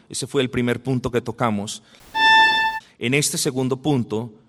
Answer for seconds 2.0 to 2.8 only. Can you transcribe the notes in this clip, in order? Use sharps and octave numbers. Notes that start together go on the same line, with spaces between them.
A5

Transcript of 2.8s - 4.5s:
En este segundo punto,